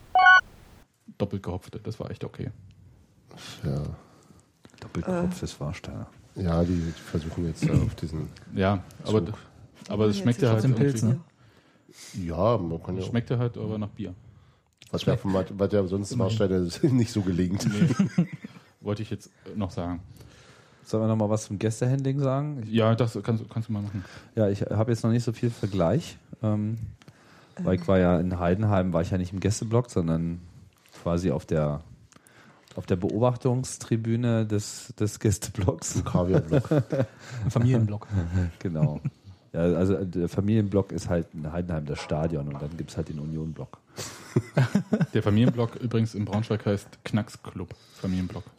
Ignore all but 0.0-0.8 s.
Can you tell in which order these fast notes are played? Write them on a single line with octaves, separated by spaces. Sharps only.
F#5 C#6 G5 F#6